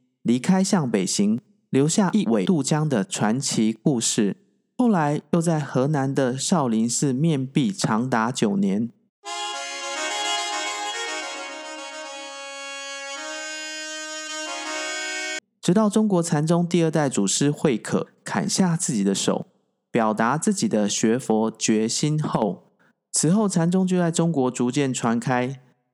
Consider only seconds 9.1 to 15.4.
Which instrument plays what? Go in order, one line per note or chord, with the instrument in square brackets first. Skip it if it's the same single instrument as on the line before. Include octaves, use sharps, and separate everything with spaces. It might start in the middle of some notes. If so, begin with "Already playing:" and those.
[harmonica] F4 G#4
C#4 F4
C#4 F4
D#4 F#4
F4 G#4
F4 G#4
F4 G#4
D#4 F#4
G#4 C5
G#4
F#4 A#4
D#4 F#4
C#4 F4
C#4
D#4
D#4
C#4
D#4
C#4
D#4
D#4
C#4 F4
D#4 F#4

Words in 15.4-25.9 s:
直到中国禅宗第二代祖师慧可砍下自己的手，表达自己的学佛决心后，此后禅宗就在中国逐渐传开，